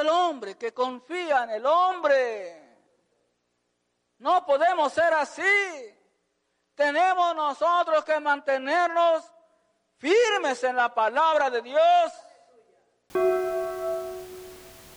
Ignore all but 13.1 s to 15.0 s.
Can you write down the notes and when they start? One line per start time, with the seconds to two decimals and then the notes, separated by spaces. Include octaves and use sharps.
13.15 F#4 E5